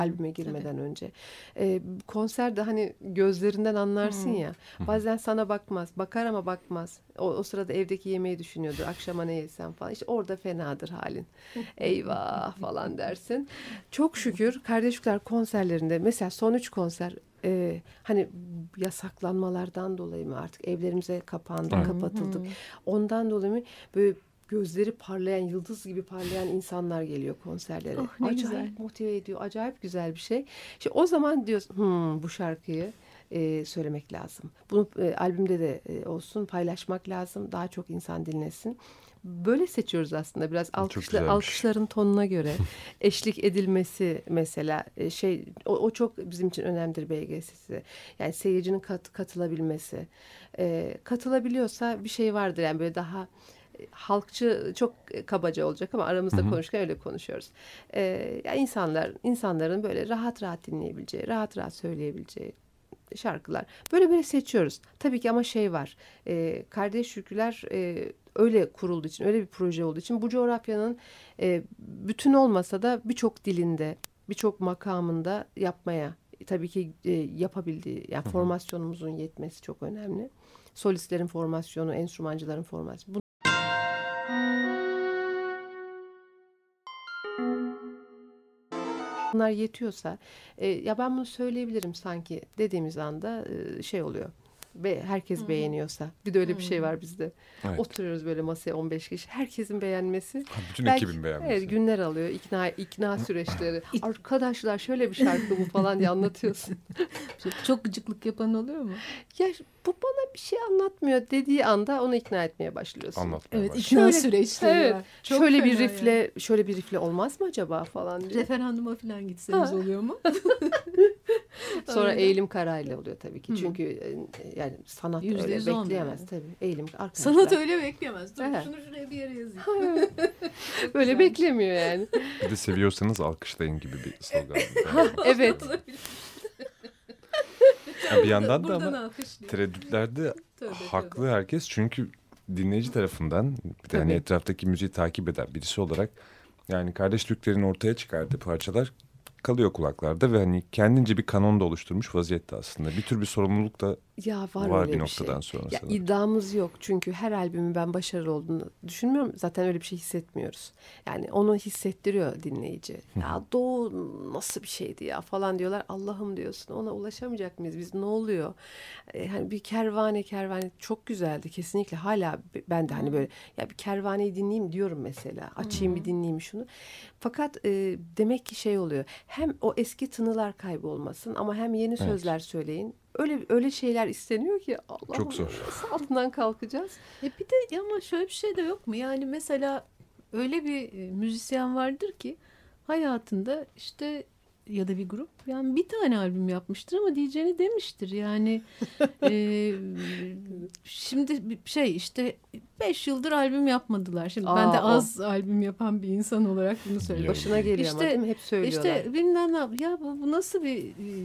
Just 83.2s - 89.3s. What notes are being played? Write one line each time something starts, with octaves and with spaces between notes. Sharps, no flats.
C5 F5 A#5
B3 A#6
F#4
C6
F6
G#4
B3
F3 C4 E4 A4
A#4
D#4 F#5
A5